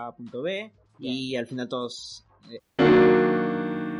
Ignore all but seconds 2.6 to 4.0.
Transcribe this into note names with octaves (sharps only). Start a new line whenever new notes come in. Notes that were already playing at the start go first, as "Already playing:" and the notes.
D#3 F#3 A#3 D4 F#4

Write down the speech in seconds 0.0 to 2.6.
A a punto B, y al final todos eh,